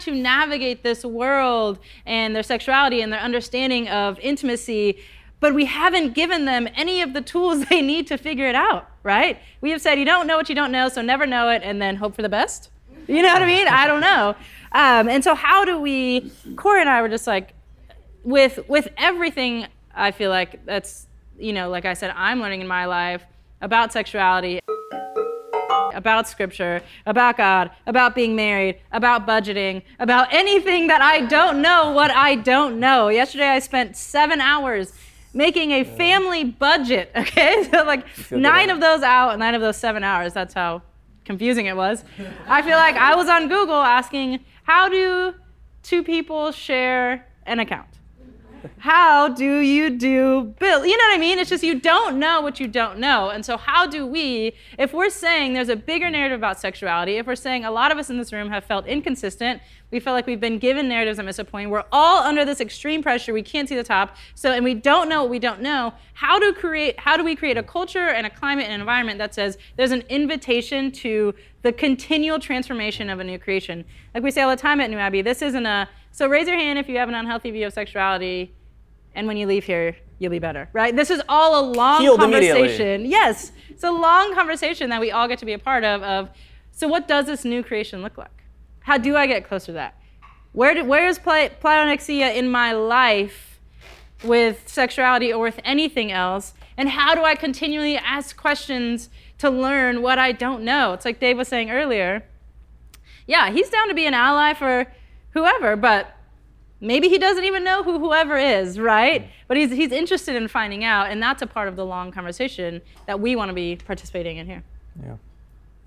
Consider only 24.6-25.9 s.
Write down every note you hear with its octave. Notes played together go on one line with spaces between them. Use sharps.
A4
C#4 C#5
A4 A#4
A4 C#5 F#5 A5 A#5
A#4 C5 G5 C6 D6 D#6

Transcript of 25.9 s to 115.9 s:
about scripture, about God, about being married, about budgeting, about anything that I don't know what I don't know. Yesterday I spent seven hours making a family budget. Okay, so like nine of those out, nine of those seven hours. That's how confusing it was. I feel like I was on Google asking, how do two people share an account? How do you do bill? You know what I mean? It's just you don't know what you don't know. And so, how do we, if we're saying there's a bigger narrative about sexuality, if we're saying a lot of us in this room have felt inconsistent, we feel like we've been given narratives that miss a point, we're all under this extreme pressure, we can't see the top, so, and we don't know what we don't know, how do, create, how do we create a culture and a climate and environment that says there's an invitation to the continual transformation of a new creation? Like we say all the time at New Abbey, this isn't a, so raise your hand if you have an unhealthy view of sexuality and when you leave here, you'll be better, right? This is all a long Healed conversation. Yes, it's a long conversation that we all get to be a part of. Of so, what does this new creation look like? How do I get closer to that? Where do, where is pleonexia in my life with sexuality or with anything else? And how do I continually ask questions to learn what I don't know? It's like Dave was saying earlier. Yeah, he's down to be an ally for whoever, but maybe he doesn't even know who whoever is, right? Mm. But he's, he's interested in finding out, and that's a part of the long conversation that we want to be participating in here. Yeah.